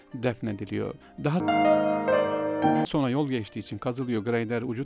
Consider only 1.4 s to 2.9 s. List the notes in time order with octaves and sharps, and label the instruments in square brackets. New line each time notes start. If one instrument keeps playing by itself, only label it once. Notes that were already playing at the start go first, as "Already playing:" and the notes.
Already playing: [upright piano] G#2 D#3 A#3
[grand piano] F5
D#5
C5
D5
[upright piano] D#3 A#3 [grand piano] G5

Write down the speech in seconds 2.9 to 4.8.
sonra yol geçtiği için kazılıyor. Greyder ucu